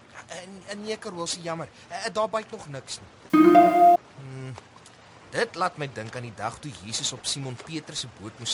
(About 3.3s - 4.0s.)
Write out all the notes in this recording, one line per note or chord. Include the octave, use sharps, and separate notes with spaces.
D#4
F4
F5